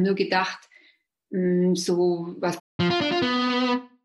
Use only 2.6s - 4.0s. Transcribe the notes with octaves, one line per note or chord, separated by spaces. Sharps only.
F3
F4
D4
F4
B3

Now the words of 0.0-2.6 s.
nur gedacht, hm, so was